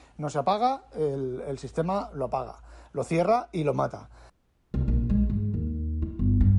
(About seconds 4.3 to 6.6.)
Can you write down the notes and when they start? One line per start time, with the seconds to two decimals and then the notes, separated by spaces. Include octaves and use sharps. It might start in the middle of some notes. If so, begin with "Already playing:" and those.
4.74 C2
4.88 A#1
5.10 G#3
5.30 G#2
5.54 D#2
6.02 E4
6.19 G1
6.41 G2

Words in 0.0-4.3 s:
no se apaga, el, el sistema lo apaga, lo cierra y lo mata